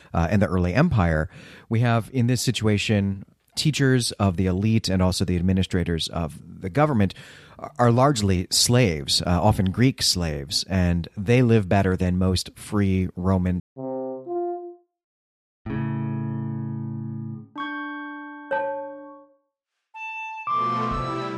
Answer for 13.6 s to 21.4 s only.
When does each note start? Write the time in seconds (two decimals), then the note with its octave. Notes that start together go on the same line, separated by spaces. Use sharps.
13.77 C3
14.27 F4
15.66 A2 C#3
17.56 D4 C#6 G6
18.51 C#5 A5
19.94 A5
20.47 B2 F3 A3 C6 D6
20.91 C3 G3 E4 E6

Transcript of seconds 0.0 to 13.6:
uh, and the early Empire. We have in this situation teachers of the elite and also the administrators of the government are largely slaves, uh, often Greek slaves, and they live better than most free Roman